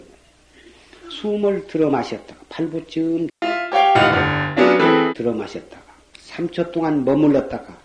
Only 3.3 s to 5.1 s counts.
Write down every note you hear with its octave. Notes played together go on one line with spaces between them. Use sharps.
F4 E5
G4 C#5 F5 G5
D#1 A1 D#4 F4 F#5 F6
G1 D3
F#3 B3 C#4 D4 F4
E3 C4 G#4 A4 B4